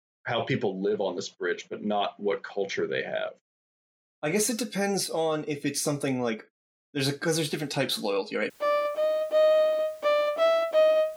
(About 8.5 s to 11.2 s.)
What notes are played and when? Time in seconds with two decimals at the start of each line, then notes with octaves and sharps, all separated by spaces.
8.61 D5
8.96 D#5
9.31 D#5
10.03 D5
10.38 E5
10.73 D#5